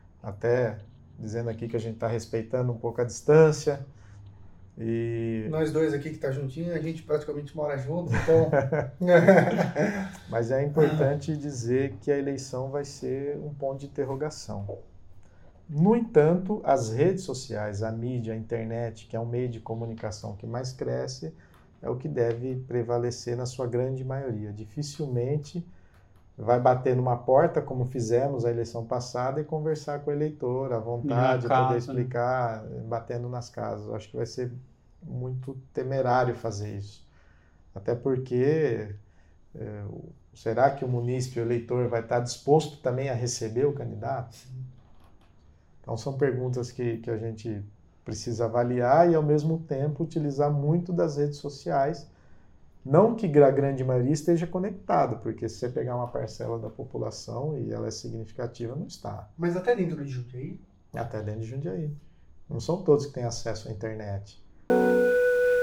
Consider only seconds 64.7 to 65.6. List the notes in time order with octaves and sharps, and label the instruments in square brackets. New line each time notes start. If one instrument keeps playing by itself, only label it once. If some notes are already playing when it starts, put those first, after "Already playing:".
Already playing: [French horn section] F#2 F#3 B3 A4 [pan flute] B4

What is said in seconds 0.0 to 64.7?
até dizendo aqui que a gente está respeitando um pouco a distância. E Nós dois aqui que tá juntinho, a gente praticamente mora junto, então. Mas é importante dizer que a eleição vai ser um ponto de interrogação. No entanto, as redes sociais, a mídia, a internet, que é um meio de comunicação que mais cresce, é o que deve prevalecer na sua grande maioria. Dificilmente vai bater numa porta, como fizemos a eleição passada, e conversar com o eleitor à vontade, poder né? explicar, batendo nas casas. Acho que vai ser muito temerário fazer isso. Até porque é, será que o munícipe, o eleitor, vai estar disposto também a receber o candidato? Então, são perguntas que, que a gente precisa avaliar e, ao mesmo tempo, utilizar muito das redes sociais. Não que a grande maioria esteja conectado, porque se você pegar uma parcela da população e ela é significativa, não está. Mas até dentro de Jundiaí, Até dentro de Jundiaí. Não são todos que têm acesso à internet.